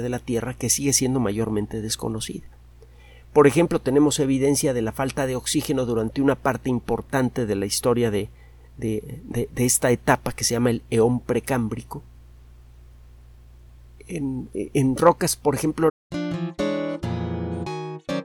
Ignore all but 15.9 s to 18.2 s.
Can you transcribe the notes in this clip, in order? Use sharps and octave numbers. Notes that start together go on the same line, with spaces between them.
F3 D4
E3 F3
E3 G#3 D4 C#5
F2 A#2 E3 G#3 B3
D#3 F#4 G#5
D#3 F#3 C#4 C5 D5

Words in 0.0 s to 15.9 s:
de la Tierra que sigue siendo mayormente desconocida. Por ejemplo, tenemos evidencia de la falta de oxígeno durante una parte importante de la historia de, de, esta etapa que se llama el eón precámbrico. En, en, rocas, por ejemplo,